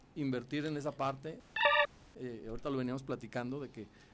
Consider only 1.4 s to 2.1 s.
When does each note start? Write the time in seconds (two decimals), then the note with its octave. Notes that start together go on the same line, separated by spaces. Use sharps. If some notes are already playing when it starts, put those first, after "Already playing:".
1.56 A5
1.61 A#5
1.65 D5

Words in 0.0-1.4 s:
invertir en esa parte.